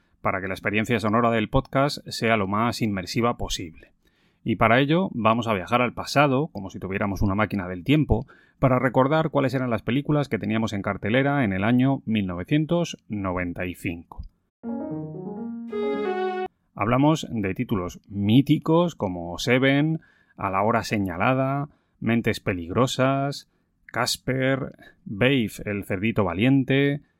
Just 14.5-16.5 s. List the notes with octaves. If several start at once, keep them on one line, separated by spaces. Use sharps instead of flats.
A#3
C#4
D#4
D#3
D#3
F#3
G#3
A#3
A#3 G#4
C#4
G#3
F#4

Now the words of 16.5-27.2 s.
Hablamos de títulos míticos como Seven, A la hora señalada, Mentes peligrosas, Casper, Babe el cerdito valiente,